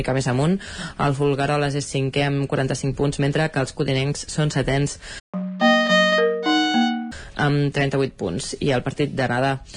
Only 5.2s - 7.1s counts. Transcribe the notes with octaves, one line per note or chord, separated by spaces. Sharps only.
F#3
A#3 D#5
F#3 D#5
A#4
D#4 F#5
A#3